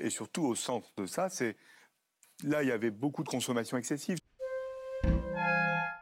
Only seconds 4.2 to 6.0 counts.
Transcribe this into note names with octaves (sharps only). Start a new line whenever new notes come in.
C5
E3 G3
F5 G#5 A5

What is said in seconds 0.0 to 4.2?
Et surtout, au centre de ça, c'est là, il y avait beaucoup de consommation excessive.